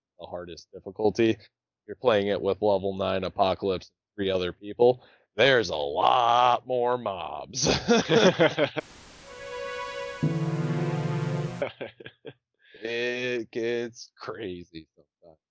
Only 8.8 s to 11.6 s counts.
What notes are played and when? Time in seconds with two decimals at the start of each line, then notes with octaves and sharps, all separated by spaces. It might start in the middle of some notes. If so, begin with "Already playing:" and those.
9.19 B4 C#5
10.23 B2 D3 E3 F3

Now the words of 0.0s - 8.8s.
the hardest difficulty, you're playing it with level nine apocalypse and three other people, there's a lot more mobs.